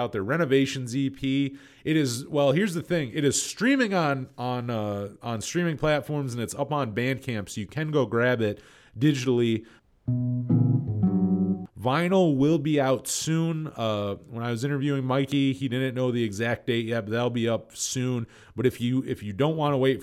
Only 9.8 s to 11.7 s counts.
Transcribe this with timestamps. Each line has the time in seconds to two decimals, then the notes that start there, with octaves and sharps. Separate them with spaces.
10.08 B2
10.50 A#2 C#3 E3 B3
10.87 G#2
11.03 G2 F#3